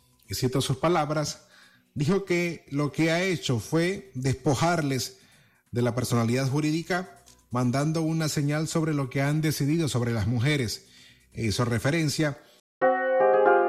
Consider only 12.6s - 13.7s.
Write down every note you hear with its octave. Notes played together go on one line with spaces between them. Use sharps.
C4 F#4
G#3 G4
G#4
F4 G4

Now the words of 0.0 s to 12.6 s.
y cito sus palabras, dijo que lo que ha hecho fue despojarles de la personalidad jurídica, mandando una señal sobre lo que han decidido sobre las mujeres. Hizo referencia